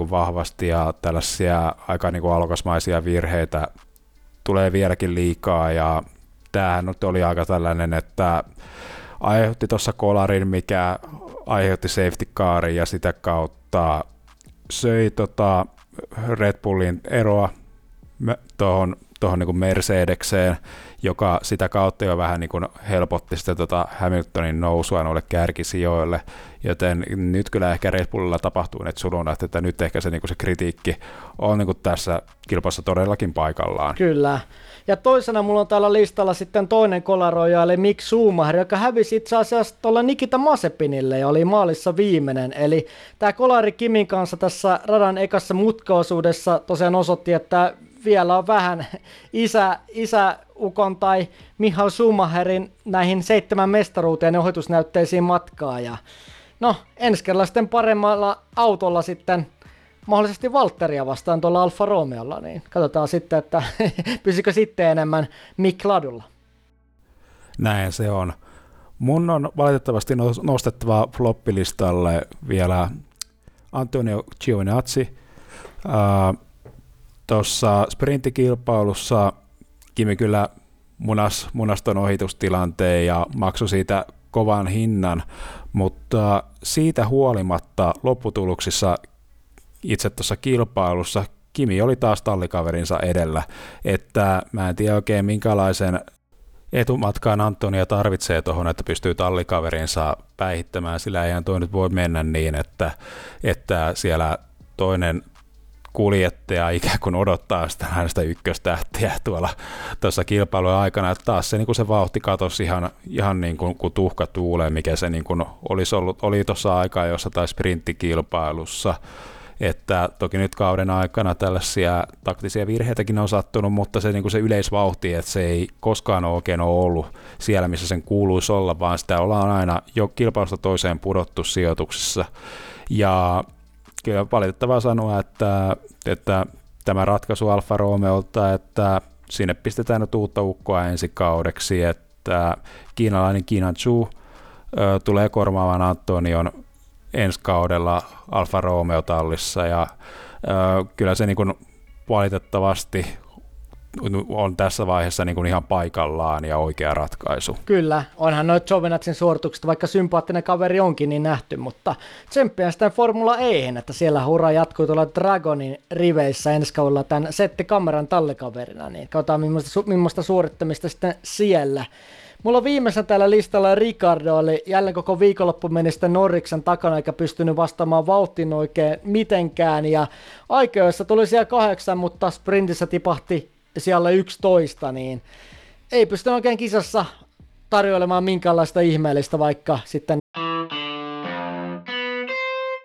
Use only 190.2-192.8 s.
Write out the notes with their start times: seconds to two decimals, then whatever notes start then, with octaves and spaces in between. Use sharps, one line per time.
190.36 E3
190.72 D3
191.24 F2
191.88 B3
192.29 C5